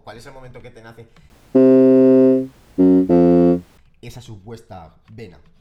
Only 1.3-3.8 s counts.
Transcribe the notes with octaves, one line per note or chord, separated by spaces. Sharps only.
C3
F#2
F2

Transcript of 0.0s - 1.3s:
¿Cuál es el momento que te nace